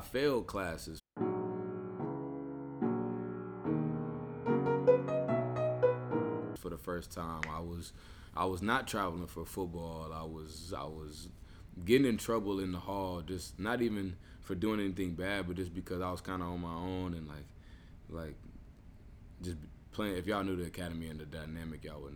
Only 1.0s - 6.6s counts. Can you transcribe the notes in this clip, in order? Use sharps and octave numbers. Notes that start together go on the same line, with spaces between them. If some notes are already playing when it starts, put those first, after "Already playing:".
A#1 G#2 F#3
C#2 C#3 E3
A#1 A#2 F#3
E1 D#2 D#3
E2 C#3 F#3 A#4
A#4
B4
D#5
B1 B2 F#3 E5
D#5
B4
A#1 G#2 E3 A#4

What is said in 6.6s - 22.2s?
for the first time. I was I was not traveling for football. I was I was getting in trouble in the hall, just not even for doing anything bad, but just because I was kind of on my own and like like just playing. If y'all knew the academy and the dynamic, y'all would